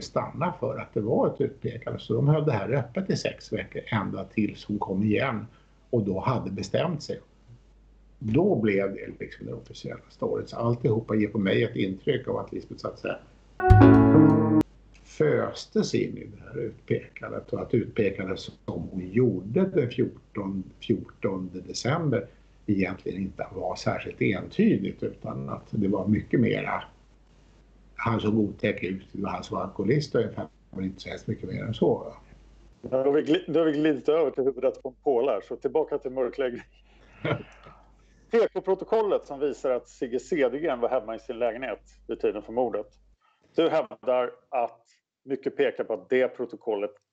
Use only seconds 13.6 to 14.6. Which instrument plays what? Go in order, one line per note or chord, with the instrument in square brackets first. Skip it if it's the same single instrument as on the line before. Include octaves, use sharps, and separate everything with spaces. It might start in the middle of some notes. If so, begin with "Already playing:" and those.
Already playing: [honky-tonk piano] F#4
[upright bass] G#2
[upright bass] A2 [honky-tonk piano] C#4
[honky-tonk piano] D#3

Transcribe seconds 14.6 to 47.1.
föstes in i det här utpekandet och att utpekandet som hon gjorde den 14, 14 december egentligen inte var särskilt entydigt utan att det var mycket mera han såg otäck ut, var han som alkoholist ungefär, men inte så hemskt mycket mer än så. Då har, vi glid, då har vi glidit över till huvudet på en pålar, så tillbaka till mörkläggning. PK-protokollet som visar att Sigge Cedergren var hemma i sin lägenhet vid tiden för mordet. Du hävdar att mycket pekar på att det protokollet